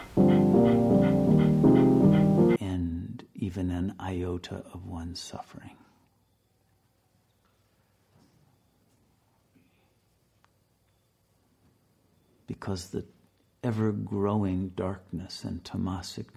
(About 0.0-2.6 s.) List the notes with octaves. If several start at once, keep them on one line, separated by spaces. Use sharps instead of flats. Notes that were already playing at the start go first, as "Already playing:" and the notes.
G2 D3 F3 C4
C2 A#2 G3 A#3
F2 D3 G3 D4
D#2 D#3 G3
C3 F3 G#3 D#4
G2 D#3 G3
F3 A#3